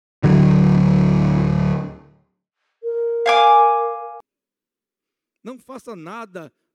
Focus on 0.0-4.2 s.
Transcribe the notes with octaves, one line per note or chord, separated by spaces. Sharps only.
D1 D3 F#3
A#4
F5 G#5 D6